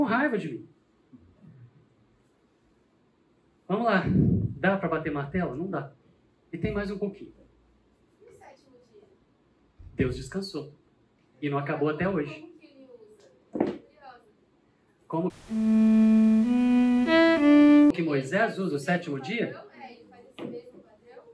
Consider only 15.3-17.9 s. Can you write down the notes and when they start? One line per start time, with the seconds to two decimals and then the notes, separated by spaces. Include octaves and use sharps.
15.53 A3
16.46 B3
17.09 E4
17.40 D4